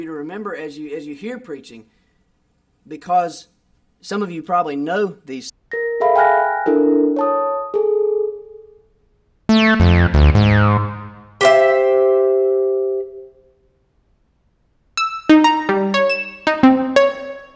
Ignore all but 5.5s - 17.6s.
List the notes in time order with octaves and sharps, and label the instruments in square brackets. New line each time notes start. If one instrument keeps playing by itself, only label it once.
[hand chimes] A#4 A#6
G#4 A4 E5 F5 B5
G5 G#5 F6 F#6 A#6
D4 E4 A4 A#4
C#5 A5 D#6
G#4 A4
[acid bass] A3
F2
D2
G#2
[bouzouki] G4 C5 E5
[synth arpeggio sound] E6
D#4
A#5
G3
C#5
E7
D#4
C4
C#5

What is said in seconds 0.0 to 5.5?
to remember as you as you hear preaching because some of you probably know these